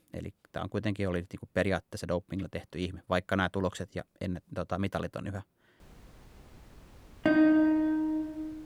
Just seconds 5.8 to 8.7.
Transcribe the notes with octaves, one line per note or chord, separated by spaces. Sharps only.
D#4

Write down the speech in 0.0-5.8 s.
Eli tämä on kuitenkin oli niin kuin periaatteessa dopingilla tehty ihme, vaikka nämä tulokset ja ennen, tota, mitalit on yhä